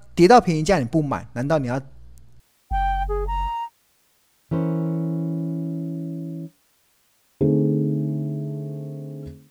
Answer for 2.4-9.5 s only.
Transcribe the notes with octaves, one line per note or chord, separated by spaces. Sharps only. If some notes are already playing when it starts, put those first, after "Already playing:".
F#1 G5
G#4
A#5
E3 C#4 A#4 C5
D3 A3 C4 D#4 G#4 C5